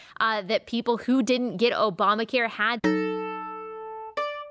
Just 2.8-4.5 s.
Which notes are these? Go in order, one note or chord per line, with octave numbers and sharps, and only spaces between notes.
F#3 D#4 A4 A#6
D5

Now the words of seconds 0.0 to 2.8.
uh, that people who didn't get Obamacare had